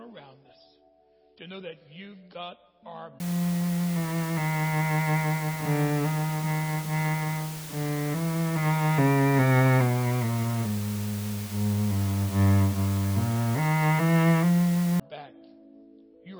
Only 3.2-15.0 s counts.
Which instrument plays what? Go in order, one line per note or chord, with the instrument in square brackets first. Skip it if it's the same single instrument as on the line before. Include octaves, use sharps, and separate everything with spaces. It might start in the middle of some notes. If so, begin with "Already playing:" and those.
Already playing: [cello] F3
E3
D#3
D3
D#3
D#3
D#3
D3
E3
D#3
C#3
C3
B2
A#2
G#2
G#2
G2
G2
G2
A#2
D#3
E3
F3